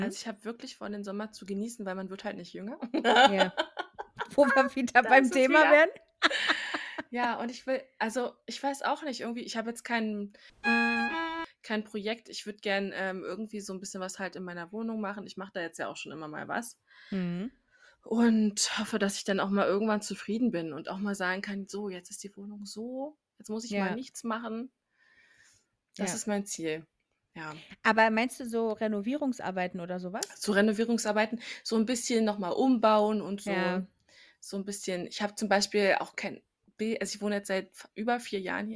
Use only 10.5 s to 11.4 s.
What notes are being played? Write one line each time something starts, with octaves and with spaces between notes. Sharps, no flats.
A#3 G#5
E4